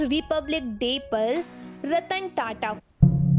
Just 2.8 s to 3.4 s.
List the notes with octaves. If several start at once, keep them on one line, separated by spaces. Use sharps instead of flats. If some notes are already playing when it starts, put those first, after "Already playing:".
C#3 F3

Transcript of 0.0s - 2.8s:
रिपब्लिक डे पर रतन टाटा